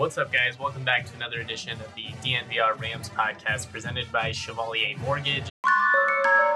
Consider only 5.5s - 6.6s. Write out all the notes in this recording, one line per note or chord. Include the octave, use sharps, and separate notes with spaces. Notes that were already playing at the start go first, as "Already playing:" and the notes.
C6 C#6 F#6 A6
D6
C#5 E6
C#7
A#5 E6 G#6
D5 G#6